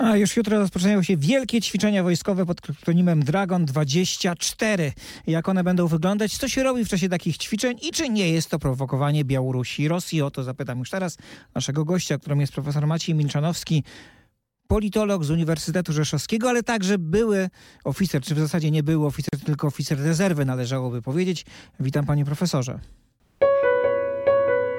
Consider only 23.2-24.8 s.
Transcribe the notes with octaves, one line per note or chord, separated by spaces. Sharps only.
C#5
B4
C#5
C#5
B4